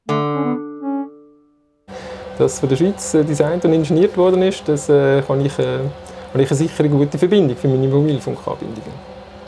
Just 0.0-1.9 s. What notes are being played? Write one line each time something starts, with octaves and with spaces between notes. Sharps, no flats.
D3 A3
C#4
B3
C#4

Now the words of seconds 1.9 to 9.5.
das von der Schweiz äh, designt und ingeniert worden ist, das äh, kann ich äh, habe ich eine sichere gute Verbindung für meine Mobilfunkanbindungen.